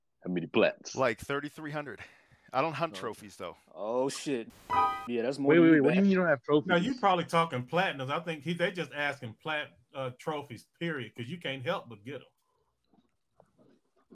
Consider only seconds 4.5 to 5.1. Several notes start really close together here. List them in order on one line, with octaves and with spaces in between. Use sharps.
B5 D#6 G5